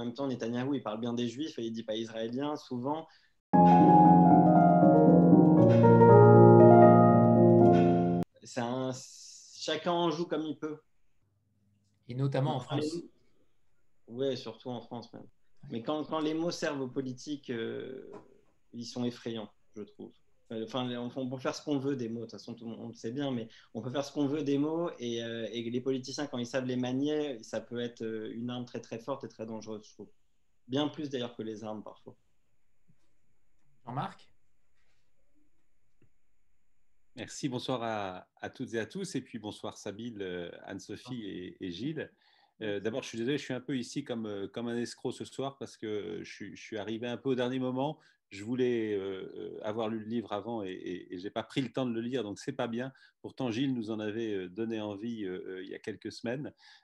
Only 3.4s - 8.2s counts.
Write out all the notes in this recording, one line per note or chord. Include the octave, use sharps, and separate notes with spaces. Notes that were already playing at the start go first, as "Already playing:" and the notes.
F2 G#5
F#5
D#3 F#3
G#5
F2 F#5
F5
D#3 F#3 F#5
D#5
F2 F5
D#5
D#3 F#3 C#5
A#4
F2 B4
D#3 F#3
A#2 C#5
F3 A#4
A#4
A#2 G#4
F3
A#2 D#5
F5
F3 D#5
A#2
F3
F2 F5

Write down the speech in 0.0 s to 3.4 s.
même temps, Netanyahou, il parle bien des Juifs et il dit pas Israéliens souvent